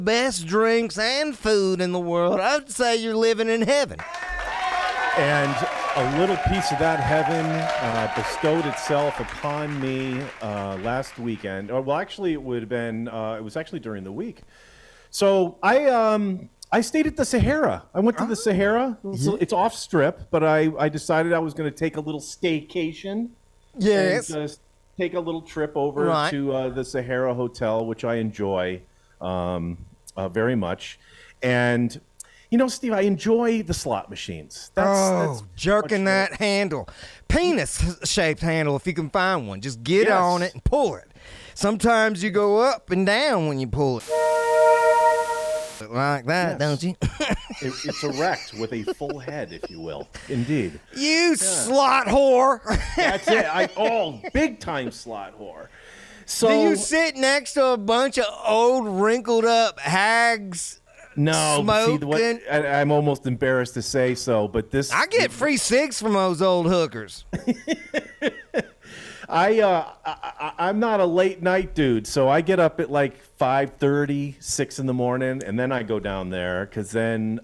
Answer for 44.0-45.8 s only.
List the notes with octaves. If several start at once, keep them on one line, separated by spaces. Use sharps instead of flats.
A#4 D#5